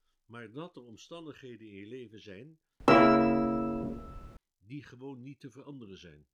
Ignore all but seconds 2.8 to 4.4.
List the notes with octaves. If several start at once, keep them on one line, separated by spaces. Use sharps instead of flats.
C#3 A#3 E4 E6